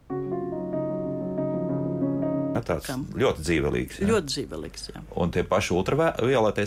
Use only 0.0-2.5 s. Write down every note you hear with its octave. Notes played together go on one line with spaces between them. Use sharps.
C#3 F#4
F#3
F4
C#3
D#4
F#3
C#3 D#4
F#3
C#3
F#3
C#3 D#4
F3
C#3
F3
C#3 C#4
F3
D#4
C#3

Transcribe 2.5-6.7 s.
Ne tāds pakam. ļoti dzīvelīgs. Jā. Ļoti dzīvelīgs. Jā. Un tie paši ultravioletie